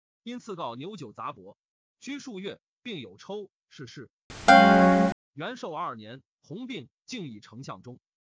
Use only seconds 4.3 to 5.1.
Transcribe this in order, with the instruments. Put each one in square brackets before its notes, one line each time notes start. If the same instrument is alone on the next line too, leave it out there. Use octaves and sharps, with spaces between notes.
[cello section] F#3 G#3 [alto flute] C#4 [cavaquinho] F5 [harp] G5 F#6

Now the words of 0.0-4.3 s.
因赐告牛酒杂帛。居数月，病有抽，逝世。